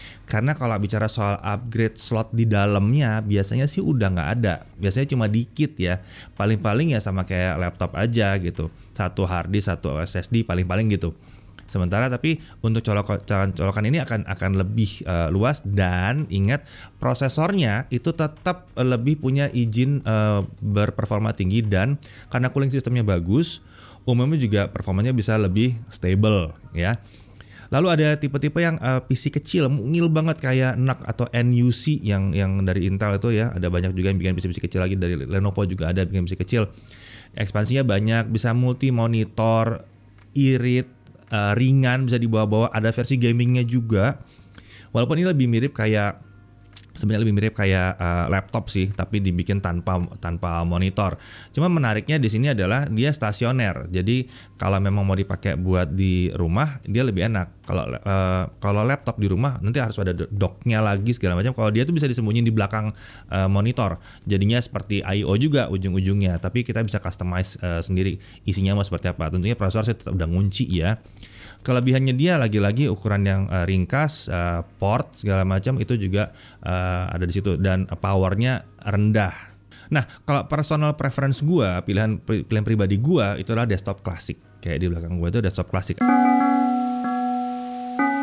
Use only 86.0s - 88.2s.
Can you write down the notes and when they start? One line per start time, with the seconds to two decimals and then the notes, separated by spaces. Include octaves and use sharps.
86.01 B3
86.09 C#4
86.25 C#4
86.40 B3
87.04 B3
87.99 C#4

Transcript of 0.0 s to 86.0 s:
Karena kalau bicara soal upgrade slot di dalamnya biasanya sih udah nggak ada. Biasanya cuma dikit ya. Paling-paling ya sama kayak laptop aja gitu. Satu hard disk, satu SSD paling-paling gitu. Sementara tapi untuk colokan colokan ini akan akan lebih uh, luas dan ingat prosesornya itu tetap lebih punya izin uh, berperforma tinggi dan karena cooling sistemnya bagus, umumnya juga performanya bisa lebih stable ya. Lalu ada tipe-tipe yang uh, PC kecil, mungil banget kayak NUC atau NUC yang yang dari Intel itu ya. Ada banyak juga yang bikin PC-PC kecil lagi dari Lenovo juga ada bikin PC kecil. Ekspansinya banyak, bisa multi monitor, irit, uh, ringan bisa dibawa-bawa. Ada versi gamingnya juga. Walaupun ini lebih mirip kayak sebenarnya lebih mirip kayak uh, laptop sih, tapi dibikin tanpa tanpa monitor. Cuma menariknya di sini adalah dia stasioner. Jadi kalau memang mau dipakai buat di rumah, dia lebih enak. Kalau uh, kalau laptop di rumah nanti harus ada docknya lagi segala macam. Kalau dia tuh bisa disembunyiin di belakang uh, monitor. Jadinya seperti I/O juga ujung-ujungnya, tapi kita bisa customize uh, sendiri isinya mau seperti apa. Tentunya prosesor saya tetap udah ngunci ya. Kelebihannya dia lagi-lagi ukuran yang uh, ringkas, uh, port segala macam itu juga uh, ada di situ dan powernya rendah. Nah, kalau personal preference gua, pilihan pilihan pribadi gua itu adalah desktop klasik. Kayak di belakang gua itu desktop klasik.